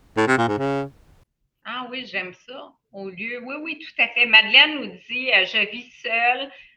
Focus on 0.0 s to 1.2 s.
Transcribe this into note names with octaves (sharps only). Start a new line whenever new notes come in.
A2
C3
A#2
G#2
C#3